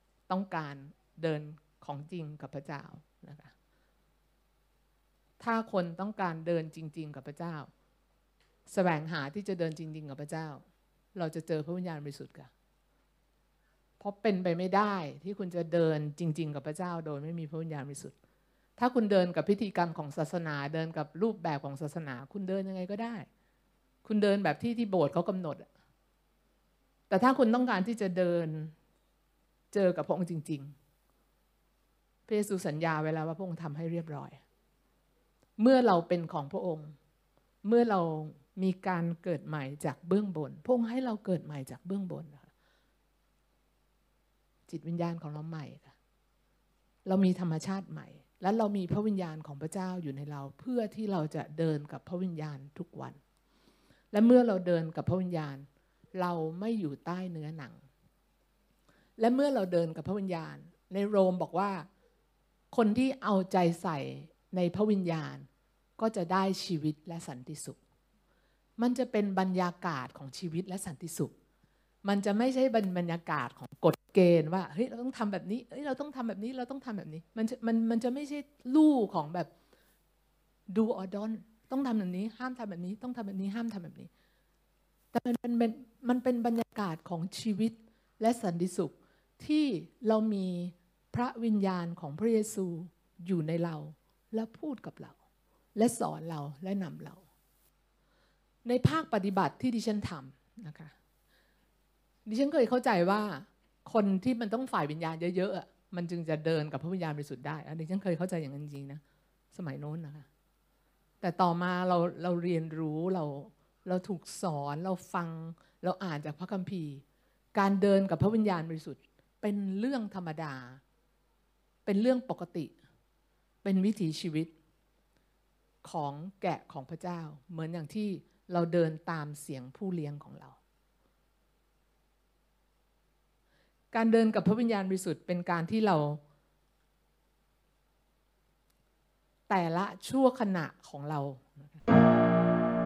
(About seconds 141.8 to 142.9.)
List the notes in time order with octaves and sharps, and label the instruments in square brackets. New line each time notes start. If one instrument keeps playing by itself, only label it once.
[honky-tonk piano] A#1 A#2 A#3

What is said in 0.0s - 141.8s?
ต้องการเดินของจริงกับพระเจ้านะคะถ้าคนต้องการเดินจริง ๆ กับพระเจ้าสแสวงหาที่จะเดินจริง ๆ กับพระเจ้าเราจะเจอพระวิญญาณบริสุทธิ์ค่ะเพราะเป็นไปไม่ได้ที่คุณจะเดินจริง ๆ กับพระเจ้า โดยไม่มีพระวิญญาณบริสุทธิ์ถ้าคุณเดินกับพิธีกรรมของศาสนา เดินกับรูปแบบของศาสนา คุณเดินยังไงก็ได้คุณเดินแบบที่ที่โบสถ์เขากำหนดแต่ถ้าคุณต้องการที่จะเดินเจอกับพระองค์จริง ๆระเยซูสัญญาไว้แล้วว่าพระองค์ทำให้เรียบร้อยเมื่อเราเป็นของพระองค์เมื่อเรามีการเกิดใหม่จากเบื้องบน พระองค์ให้เราเกิดใหม่จากเบื้องบนจิตวิญญาณของเราใหม่ค่ะเรามีธรรมชาติใหม่และเรามีพระวิญญาณของพระเจ้าอยู่ในเรา เพื่อที่เราจะเดินกับพระวิญญาณทุกวันและเมื่อเราเดินกับพระวิญญาณเราไม่อยู่ใต้เนื้อหนังและเมื่อเราเดินกับพระวิญญาณในโรมบอกว่าคนที่เอาใจใส่ในพระวิญญาณก็จะได้ชีวิตและสันติสุขมันจะเป็นบรรยากาศของชีวิตและสันติสุขมันจะไม่ใช่บรรยากาศของกฎเกณฑ์ว่าเฮ้ยเราต้องทำแบบนี้เฮ้ยเราต้องทำแบบนี้เราต้องทำแบบนี้ มันมันมันจะไม่ใช่ลู่ของแบบ do or don't ต้องทำแบบนี้ ห้ามทำแบบนี้ ต้องทำแบบนี้ห้ามทำแบบนี้แต่มันเป็นมันเป็นบรรยากาศของชีวิตและสันติสุขที่เรามีพระวิญญาณของพระเยซูอยู่ในเราและพูดกับเราและสอนเราและนำเราในภาคปฏิบัติที่ดิฉันทำนะคะดิฉันเคยเข้าใจว่าคนที่มันต้องฝ่ายวิญญาณเยอะๆมันจึงจะเดินกับพระวิญญาณบริสุทธิ์ได้อันนี้ฉันเคยเข้าใจอย่างนั้นจริงนะสมัยโน้นนะคะแต่ต่อมาเราเราเรียนรู้เราเราถูกสอนเราฟังเราอ่านจากพระคัมภีร์การเดินกับพระวิญญาณบริสุทธิ์เป็นเรื่องธรรมดาเป็นเรื่องปกติเป็นวิถีชีวิตของแกะของพระเจ้าเหมือนอย่างที่เราเดินตามเสียงผู้เลี้ยงของเราการเดินกับพระวิญญาณบริสุทธิ์เป็นการที่เราแต่ละชั่วขณะของเรา